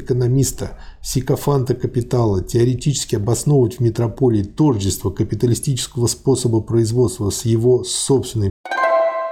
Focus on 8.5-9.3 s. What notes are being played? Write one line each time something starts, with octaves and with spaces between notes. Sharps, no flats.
F#5
G5
C6
E5